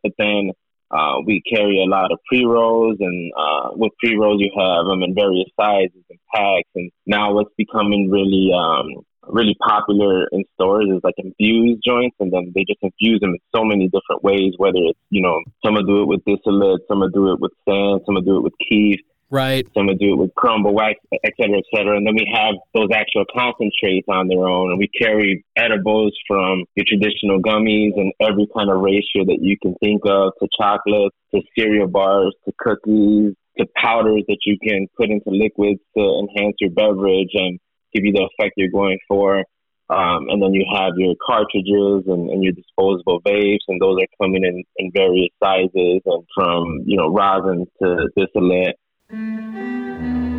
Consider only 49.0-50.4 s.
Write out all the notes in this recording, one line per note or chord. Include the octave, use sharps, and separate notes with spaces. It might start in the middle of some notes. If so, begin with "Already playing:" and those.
A3
B3 G4
D#2 B3